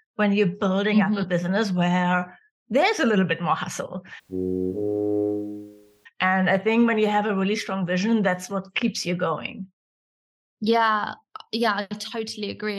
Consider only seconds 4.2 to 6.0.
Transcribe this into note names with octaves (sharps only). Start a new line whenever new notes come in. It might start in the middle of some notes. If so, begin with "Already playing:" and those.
F#2
G#2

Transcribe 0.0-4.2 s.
when you're building mm-hmm. up a mm-hmm. business where there's a little bit more hustle.